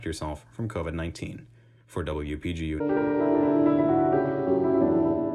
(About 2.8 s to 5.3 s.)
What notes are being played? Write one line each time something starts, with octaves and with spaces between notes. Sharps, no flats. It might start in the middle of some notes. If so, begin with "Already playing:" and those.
Already playing: D3 A#4
G4
A#4
E4
D4
E4
E4
E4
F#4
C#3 G4
F#2 G4
E4
E4
E2 D4
E4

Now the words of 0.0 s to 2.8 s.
yourself from COVID 19. For WPGU